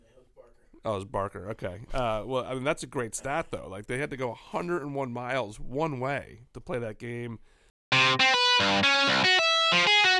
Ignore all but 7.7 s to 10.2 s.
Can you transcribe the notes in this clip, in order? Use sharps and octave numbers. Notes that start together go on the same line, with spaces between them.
C3
C4
B4
G2
C#4
C2
F#4
E5
F3
G#4
F#4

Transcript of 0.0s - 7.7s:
Oh, it was Barker. Okay. Uh, well, I mean that's a great stat though. Like they had to go 101 miles one way to play that game.